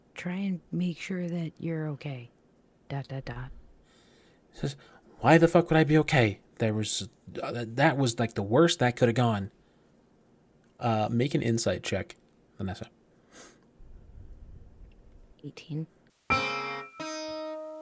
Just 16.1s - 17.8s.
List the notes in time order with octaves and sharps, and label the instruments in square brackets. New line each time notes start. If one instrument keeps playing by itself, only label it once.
[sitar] C#3 A#3 C4 [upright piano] E6 D7
[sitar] D#4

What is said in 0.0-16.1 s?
try and make sure that you're okay. Dot dot dot. Says, "Why the fuck would I be okay? There was uh, that was like the worst that could have gone." Uh, make an insight check, Vanessa. 18.